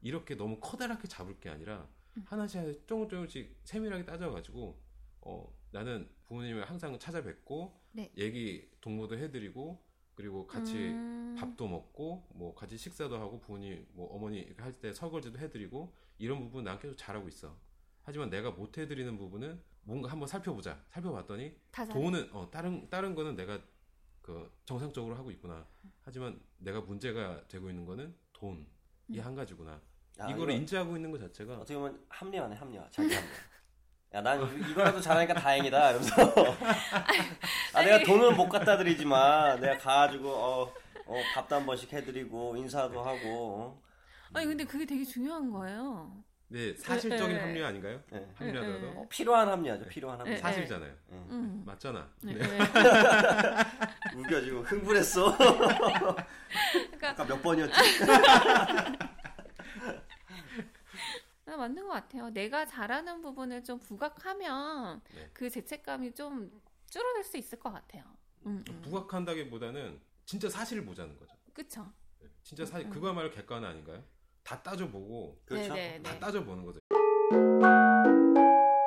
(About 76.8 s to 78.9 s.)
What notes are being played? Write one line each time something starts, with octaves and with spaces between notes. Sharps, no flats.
G#4 A4 A5
A3 F#4 A#4 C5
A3 A#4 F#5 C#6 F#6 G6
C#4 E4 A#4 B4
C#5 G#5